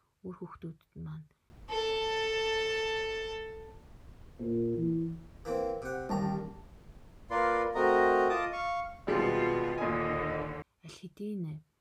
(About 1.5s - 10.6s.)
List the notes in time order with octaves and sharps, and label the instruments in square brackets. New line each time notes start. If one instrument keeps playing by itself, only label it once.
[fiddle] A4 A5
[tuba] A#2
E3
[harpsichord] E3 A#3 C4
C3 F#5
[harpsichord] A1 D#2 A#5 [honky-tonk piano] G3 A5
[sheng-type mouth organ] A#3 F4 A#4 B4 D5 C6
A3 C4 F#4 A#4 D#5 A#5
F4 D#5 A5 D6 D#6
F5 C#6
[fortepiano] G#1 G3 G#3 [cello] B2 F4
[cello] D#2 D3 [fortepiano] A#2 G#5 [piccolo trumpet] D#5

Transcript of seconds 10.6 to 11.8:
аль хэдийн